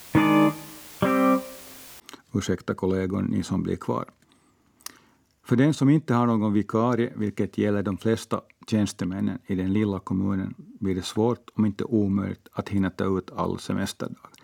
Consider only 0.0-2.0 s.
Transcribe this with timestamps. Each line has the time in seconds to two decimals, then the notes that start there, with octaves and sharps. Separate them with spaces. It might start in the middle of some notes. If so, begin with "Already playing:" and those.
0.15 D#3 G#3 D4 G#4 D5
1.02 G3 C4 G4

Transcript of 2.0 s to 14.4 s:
Ursäkta kollegor, ni som blir kvar. För den som inte har någon vikarie, vilket gäller de flesta tjänstemännen i den lilla kommunen, blir det svårt, om inte omöjligt, att hinna ta ut all semesterdag